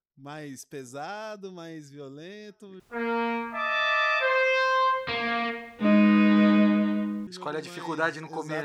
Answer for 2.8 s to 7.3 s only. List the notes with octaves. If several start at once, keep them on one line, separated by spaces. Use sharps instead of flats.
A#3
D#5 E5 A5 D6
C5
A#3
G#3 D#4 B4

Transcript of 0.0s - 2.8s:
mais pesado, mais violento?